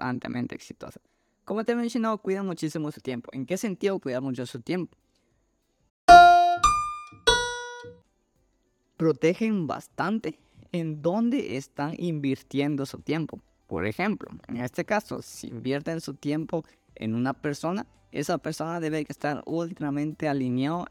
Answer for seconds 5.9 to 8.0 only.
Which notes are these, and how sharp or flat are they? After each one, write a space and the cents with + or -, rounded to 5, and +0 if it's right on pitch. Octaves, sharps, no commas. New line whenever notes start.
F4 +5
D6 +40
B4 -35